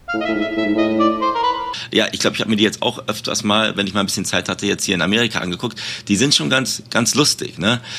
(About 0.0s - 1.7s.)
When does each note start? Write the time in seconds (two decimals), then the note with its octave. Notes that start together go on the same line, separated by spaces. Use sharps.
0.09 F5
0.14 A2
0.21 D#5
0.25 E5
0.28 A2
0.35 G#2
0.41 E5
0.57 A2 E5
0.66 G#2
0.75 A2 D#5
1.00 D5
1.22 C5
1.35 A#4
1.43 B4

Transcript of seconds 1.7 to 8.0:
ja, ich glaube, ich habe mir die jetzt auch öfters mal, wenn ich mal ein bisschen Zeit hatte, jetzt hier in Amerika angeguckt. Die sind schon ganz, ganz lustig, ne?